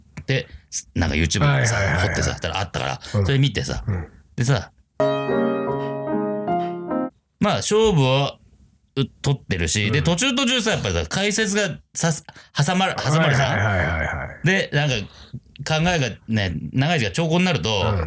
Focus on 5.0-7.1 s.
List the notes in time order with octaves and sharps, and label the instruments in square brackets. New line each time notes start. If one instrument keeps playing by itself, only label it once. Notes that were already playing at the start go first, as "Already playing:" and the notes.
Already playing: [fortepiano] C#3 [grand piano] D#5
[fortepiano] G3 A#3 C#4
C#3
D#4
G#3
[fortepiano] F3 [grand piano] F5
[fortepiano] C4 D#4